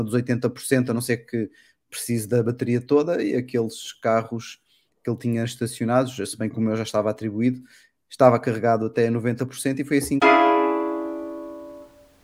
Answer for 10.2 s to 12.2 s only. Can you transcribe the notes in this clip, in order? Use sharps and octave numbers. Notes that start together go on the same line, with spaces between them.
C#4 D4 E4 G#4 F5